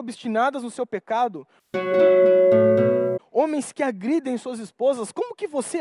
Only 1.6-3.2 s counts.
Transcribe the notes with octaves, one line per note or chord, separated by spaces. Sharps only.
F#3 F#4
F#4
F#3 E4
F#3
A2
B2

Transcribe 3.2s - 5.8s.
homens que agridem suas esposas. Como que você